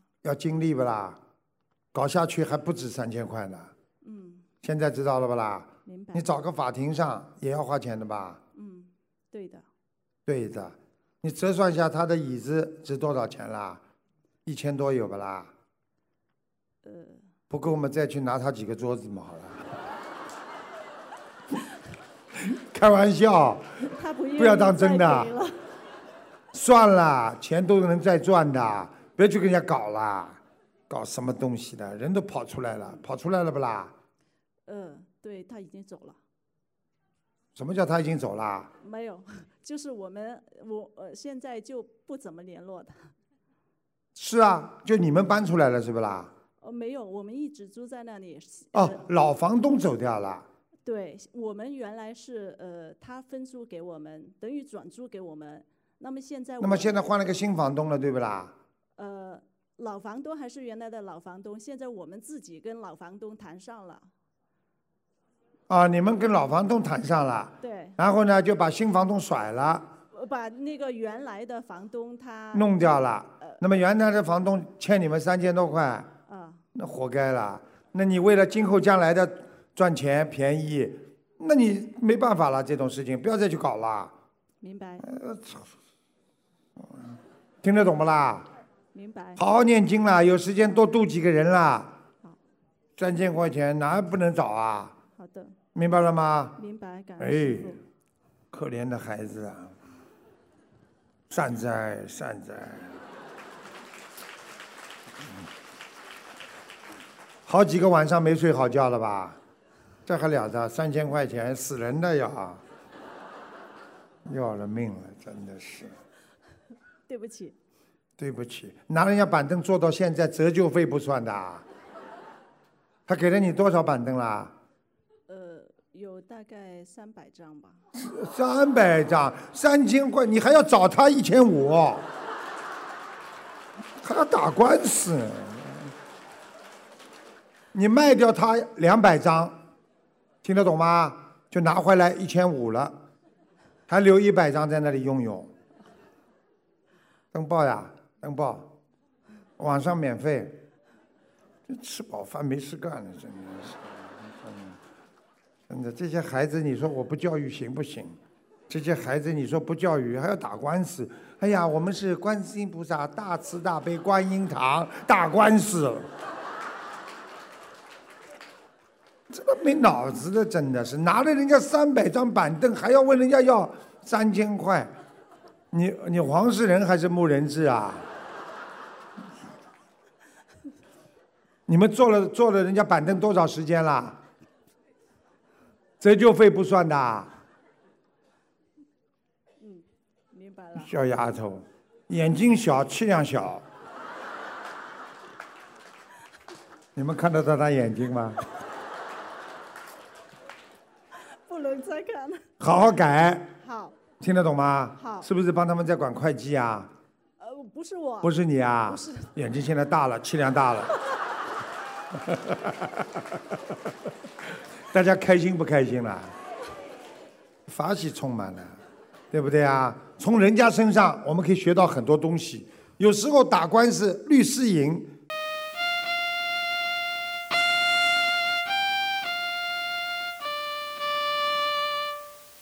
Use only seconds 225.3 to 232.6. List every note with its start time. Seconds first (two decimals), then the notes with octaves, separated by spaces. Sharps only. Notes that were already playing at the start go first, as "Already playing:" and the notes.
Already playing: D#5
225.77 F5
226.06 F5
227.51 F5
228.68 G5
229.25 F5
230.41 D5
230.99 D5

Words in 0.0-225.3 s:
要精力不啦？搞下去还不止三千块呢。嗯。现在知道了吧啦？明白。你找个法庭上也要花钱的吧？嗯，对的。对的，你折算一下他的椅子值多少钱啦？一千多有不啦？呃。不够，我们再去拿他几个桌子嘛，好了。开玩笑，不要当真的。算了，钱都能再赚的，别去跟人家搞了。搞什么东西的？人都跑出来了，跑出来了不啦？嗯，对他已经走了。什么叫他已经走了？没有，就是我们我呃现在就不怎么联络的。是啊，就你们搬出来了是不啦？呃，没有，我们一直住在那里。哦，老房东走掉了。对我们原来是呃，他分租给我们，等于转租给我们。那么现在。那么现在换了个新房东了，对不啦？呃。老房东还是原来的老房东，现在我们自己跟老房东谈上了。啊，你们跟老房东谈上了。对。然后呢，就把新房东甩了。把那个原来的房东他。弄掉了。那么原来的房东欠你们三千多块。啊。那活该了。那你为了今后将来的赚钱便宜，那你没办法了，这种事情不要再去搞了。明白。呃听得懂不啦？明白。好好念经啦，有时间多度几个人啦。三千块钱哪不能找啊？好的。明白了吗？明白，感谢哎，可怜的孩子啊！善哉善哉。好几个晚上没睡好觉了吧？这还了得？三千块钱死人的呀！要了命了，真的是。对不起。对不起，拿人家板凳坐到现在，折旧费不算的。他给了你多少板凳啦？呃，有大概三百张吧。三百张，三千块，你还要找他一千五，还要打官司。你卖掉他两百张，听得懂吗？就拿回来一千五了，还留一百张在那里用用。登报呀！登报，网上免费，吃饱饭没事干了，真的是，真的这些孩子，你说我不教育行不行？这些孩子，你说不教育还要打官司？哎呀，我们是观世音菩萨大慈大悲观音堂打官司，这个没脑子的，真的是拿了人家三百张板凳，还要问人家要三千块，你你黄世仁还是木人志啊？你们坐了坐了人家板凳多少时间了？折旧费不算的。嗯，明白了。小丫头，眼睛小，气量小。你们看得到他眼睛吗？不能再看了。好好改。好。听得懂吗？好。是不是帮他们在管会计啊？呃，不是我。不是你啊。不是。眼睛现在大了，气量大了。大家开心不开心了？法喜充满了，对不对啊？从人家身上我们可以学到很多东西。有时候打官司，律师赢，